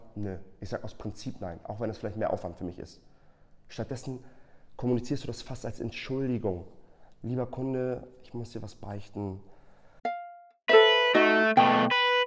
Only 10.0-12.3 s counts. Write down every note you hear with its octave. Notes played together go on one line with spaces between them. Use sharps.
F5
A4 B4 C5 E5
A3 D#4 F#4 D#5
B2 A3 G5
B4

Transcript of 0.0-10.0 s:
Nö. Ich sage aus Prinzip nein, auch wenn es vielleicht mehr Aufwand für mich ist. Stattdessen kommunizierst du das fast als Entschuldigung. Lieber Kunde, ich muss dir was beichten.